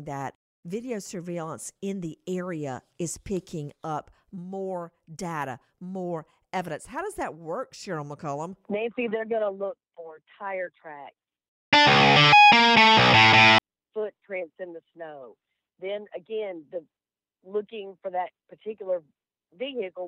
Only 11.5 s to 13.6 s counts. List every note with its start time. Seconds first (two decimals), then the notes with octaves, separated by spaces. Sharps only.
11.74 D4
11.87 C#2
12.16 D3
12.33 G#5
12.53 A#3
12.77 A3
12.97 B1
13.14 A2
13.33 A2